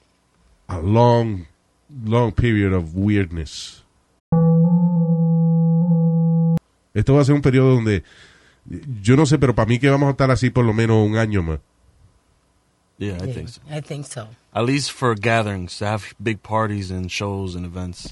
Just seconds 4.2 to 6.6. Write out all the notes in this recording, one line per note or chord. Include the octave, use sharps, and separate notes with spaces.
E3
F3
E3
F3
E3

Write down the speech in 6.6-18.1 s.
Esto va a ser un periodo donde, yo no sé, pero para mí que vamos a estar así por lo menos un año más. Yeah, I Yeah, think so. I think so. At least for gatherings, to have big parties and shows and events.